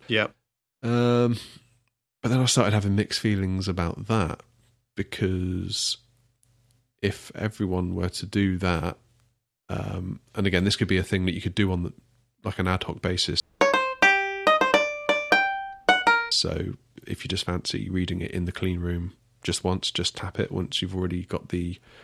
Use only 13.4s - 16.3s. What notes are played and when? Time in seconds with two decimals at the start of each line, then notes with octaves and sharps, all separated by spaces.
13.61 C#5
13.74 C5
14.02 G4
14.47 D#5
14.61 C5
14.74 D5
15.09 D5
15.32 G5
15.89 F#5
16.07 A#4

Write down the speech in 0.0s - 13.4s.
Yep. Um, but then I started having mixed feelings about that because if everyone were to do that, um, and again, this could be a thing that you could do on the, like an ad hoc basis.